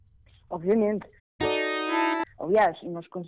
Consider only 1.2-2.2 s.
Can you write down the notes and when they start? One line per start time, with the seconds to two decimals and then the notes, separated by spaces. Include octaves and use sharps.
1.41 D#4 F#4 A4 D5
1.89 E4 A5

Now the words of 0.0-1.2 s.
Obviamente.